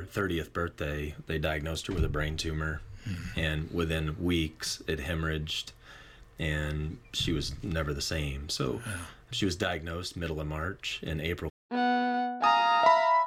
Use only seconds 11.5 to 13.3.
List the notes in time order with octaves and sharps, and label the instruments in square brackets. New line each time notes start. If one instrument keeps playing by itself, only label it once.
[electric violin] B3 F#5
[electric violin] F5 A#5 [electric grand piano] G#5 D#6
[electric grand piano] E5 B5